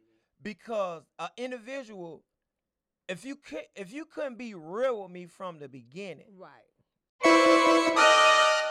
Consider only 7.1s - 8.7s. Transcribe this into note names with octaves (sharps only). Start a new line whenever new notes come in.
E4 B4 C5 D5 E5 C#6 C#7
A4 D5 D#5 G5 D#6 F6 F#6